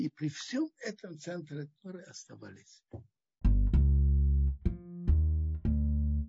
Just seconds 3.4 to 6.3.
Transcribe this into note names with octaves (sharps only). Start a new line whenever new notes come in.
G1
C#2
F3
D#2
D2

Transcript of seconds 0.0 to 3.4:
и при всем этом центре Торы оставались.